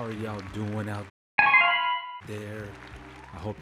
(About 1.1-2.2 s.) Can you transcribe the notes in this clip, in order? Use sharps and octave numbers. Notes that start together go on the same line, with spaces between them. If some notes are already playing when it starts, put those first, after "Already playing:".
G#5
C#6
C6
F5
B5